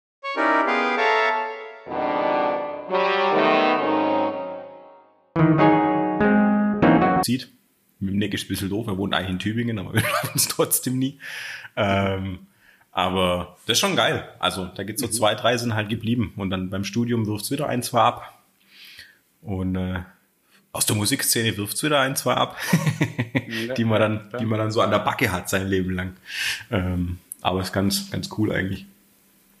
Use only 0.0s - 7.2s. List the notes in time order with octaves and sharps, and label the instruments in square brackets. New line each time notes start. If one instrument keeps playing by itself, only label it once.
[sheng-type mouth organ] C#5 C#6
C#4 D#4 E4 G4 A#4 D5
B3 G#4 B4 F5 G5 C6
A4 C#5 E5 F5 A5 A#5
[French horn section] F2 G#2 B2 D#3 B3 D4
F#3 G3
D#3 A3 B3
G#2 D#3 F#3 C4 C#4 D#4
[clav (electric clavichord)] D#3 E3
F#3 D#4 G#4 C#5 G#5
G#3 C4
E3 F#3 A#3 C4 C#4 D#4
F#3 F#4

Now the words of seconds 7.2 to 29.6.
sieht. Mit dem Nick ist ein bisschen doof, er wohnt eigentlich in Tübingen, aber wir schaffen es trotzdem nie. Ähm, aber das ist schon geil. Also da gibt's so mhm. zwei, drei sind halt geblieben und dann beim Studium wirft's wieder ein, zwei ab. Und äh, aus der Musikszene wirft's wieder ein, zwei ab, die man dann, die man dann so an der Backe hat sein Leben lang. Ähm, aber ist ganz, ganz cool eigentlich.